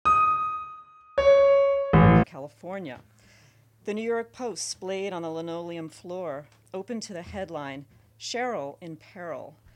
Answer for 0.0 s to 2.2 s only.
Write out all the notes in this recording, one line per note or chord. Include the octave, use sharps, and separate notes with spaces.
D#6
C#5
A1